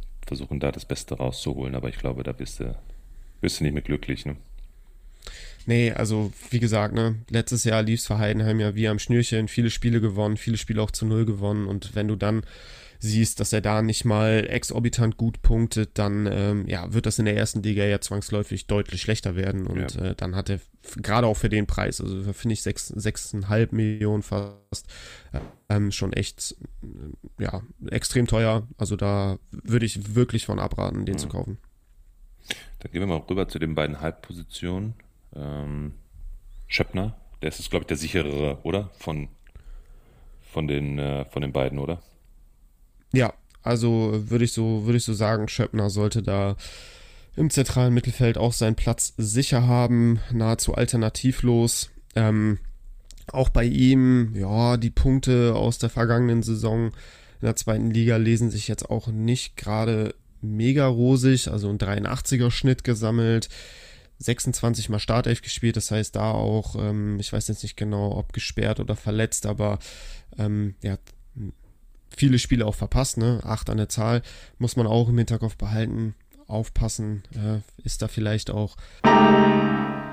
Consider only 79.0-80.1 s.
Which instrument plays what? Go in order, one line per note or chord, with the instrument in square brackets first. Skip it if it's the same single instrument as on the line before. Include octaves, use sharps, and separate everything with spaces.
[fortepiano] C#2 A3 D#4 G4 A#5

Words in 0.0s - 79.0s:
versuchen da das Beste rauszuholen, aber ich glaube, da bist du, bist du nicht mehr glücklich, ne? Nee, also wie gesagt, ne, letztes Jahr lief es für Heidenheim ja wie am Schnürchen, viele Spiele gewonnen, viele Spiele auch zu null gewonnen und wenn du dann siehst, dass er da nicht mal exorbitant gut punktet, dann ähm, ja, wird das in der ersten Liga ja zwangsläufig deutlich schlechter werden. Und ja. äh, dann hat er gerade auch für den Preis, also finde ich sechs, sechseinhalb Millionen fast, äh, ähm, schon echt äh, ja, extrem teuer. Also da würde ich wirklich von abraten, den mhm. zu kaufen. Dann gehen wir mal rüber zu den beiden Halbpositionen. Ähm, Schöppner, der ist, glaube ich, der sicherere, oder? Von, von, den, äh, von den beiden, oder? Ja, also würde ich so, würde ich so sagen, Schöppner sollte da im zentralen Mittelfeld auch seinen Platz sicher haben, nahezu alternativlos. Ähm, auch bei ihm, ja, die Punkte aus der vergangenen Saison in der zweiten Liga lesen sich jetzt auch nicht gerade mega rosig, also ein 83er Schnitt gesammelt, 26 mal Startelf gespielt, das heißt da auch, ähm, ich weiß jetzt nicht genau, ob gesperrt oder verletzt, aber ähm, ja, viele Spiele auch verpasst, ne? Acht an der Zahl, muss man auch im Hinterkopf behalten, aufpassen, äh, ist da vielleicht auch